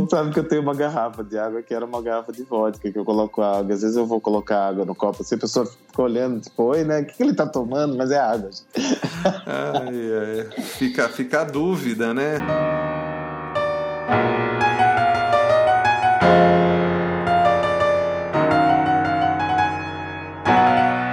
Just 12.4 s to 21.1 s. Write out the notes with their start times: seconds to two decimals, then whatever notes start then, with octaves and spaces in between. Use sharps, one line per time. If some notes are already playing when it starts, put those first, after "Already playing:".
Already playing: D#2 D3 F#3 B3
12.48 D#5
13.55 D5
14.08 B1 A#2 G#3 B3
14.61 G#5
14.79 F#5
14.97 F5
15.15 F5
15.33 D5
15.49 D#5
15.67 F#5
15.85 G#5
16.02 F#5
16.20 F#1 F2 F3 G#3 F5
17.27 F5
17.45 D5
17.63 D5
17.80 D5
18.33 F#1 F#2 D#3 F#3 D#5
18.51 F5
18.69 F#5
18.86 F#5
19.05 F5
19.21 F#5
19.40 G#5
19.49 F#5
19.58 G#5
20.45 B1 B2 F#3 B3 G#5
20.56 F#5
20.67 F5
20.77 F#5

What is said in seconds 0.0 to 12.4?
Você sabe que eu tenho uma garrafa de água que era uma garrafa de vodka, que eu coloco água. Às vezes eu vou colocar água no copo, assim a pessoa fica olhando, tipo, oi, né? O que, que ele tá tomando? Mas é água. Ai, ai. Fica, fica a dúvida, né?